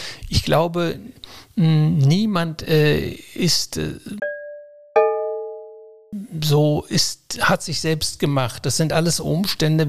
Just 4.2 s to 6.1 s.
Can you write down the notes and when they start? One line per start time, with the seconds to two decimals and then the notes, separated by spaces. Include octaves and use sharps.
4.22 D5
4.96 A4 D#5 G#5